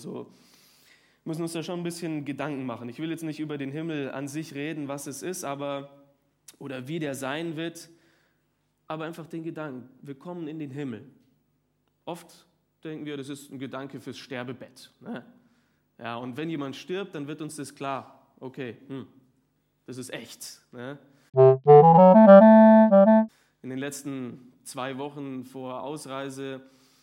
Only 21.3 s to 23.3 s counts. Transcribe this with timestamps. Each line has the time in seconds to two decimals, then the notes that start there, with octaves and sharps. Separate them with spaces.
21.36 C3
21.68 D3
21.82 E3
21.93 E3
21.98 F#3
22.14 A3
22.27 G3
22.40 A3
22.91 G3
23.06 A3